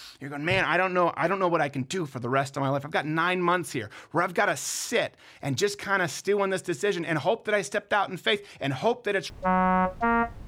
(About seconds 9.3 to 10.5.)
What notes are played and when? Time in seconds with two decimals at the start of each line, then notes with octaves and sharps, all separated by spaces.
9.44 F#3
10.02 A#3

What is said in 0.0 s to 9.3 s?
You're going, man, I don't know. I don't know what I can do for the rest of my life. I've got nine months here where I've got to sit and just kind of stew on this decision and hope that I stepped out in faith and hope that it's